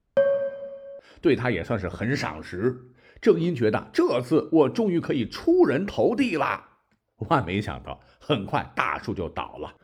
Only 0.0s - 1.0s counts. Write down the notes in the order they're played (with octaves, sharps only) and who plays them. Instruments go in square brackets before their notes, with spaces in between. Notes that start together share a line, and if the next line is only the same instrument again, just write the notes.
[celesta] C#5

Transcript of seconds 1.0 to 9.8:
对他也算是很赏识。正因觉得这次我终于可以出人头地了，万没想到，很快大树就倒了。